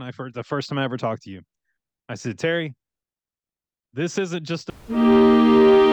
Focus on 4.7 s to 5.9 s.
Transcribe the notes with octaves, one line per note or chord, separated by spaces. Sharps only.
A#3 D#4 G4